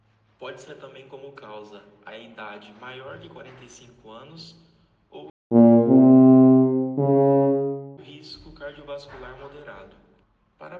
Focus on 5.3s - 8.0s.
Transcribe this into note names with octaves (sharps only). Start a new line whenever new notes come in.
A#2
C3
C#3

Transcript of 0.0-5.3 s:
Pode ser também como causa a idade maior de 45 anos ou